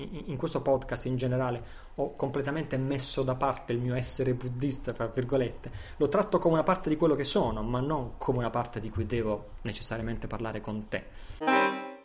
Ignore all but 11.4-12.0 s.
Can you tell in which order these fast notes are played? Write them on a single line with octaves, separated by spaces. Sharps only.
D#3 C4 G3 C#4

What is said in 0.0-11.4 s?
In, in, questo podcast in generale ho completamente messo da parte il mio essere buddista, tra virgolette. Lo tratto come una parte di quello che sono, ma non come una parte di cui devo necessariamente parlare con te.